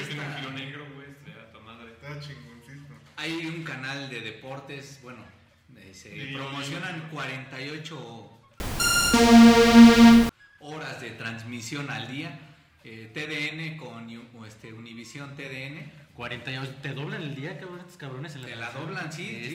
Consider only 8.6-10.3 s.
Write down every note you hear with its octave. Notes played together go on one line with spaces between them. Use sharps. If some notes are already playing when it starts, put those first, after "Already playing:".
F6
A#3